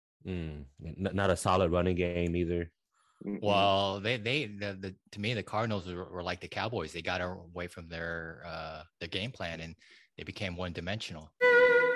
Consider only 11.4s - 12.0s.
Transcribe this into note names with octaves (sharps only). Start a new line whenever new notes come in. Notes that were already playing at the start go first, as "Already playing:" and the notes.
Already playing: B4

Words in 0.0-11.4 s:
Mm, not a solid running game either. Mm-mm. Well, they they the, the to me the Cardinals were, were like the Cowboys. They got away from their uh their game plan and they became one dimensional.